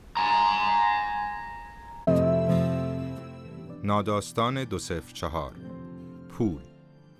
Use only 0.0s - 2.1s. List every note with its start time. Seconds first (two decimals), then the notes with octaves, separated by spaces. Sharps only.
0.17 G#5 A#5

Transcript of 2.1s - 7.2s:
ناداستان دو چهار. پول.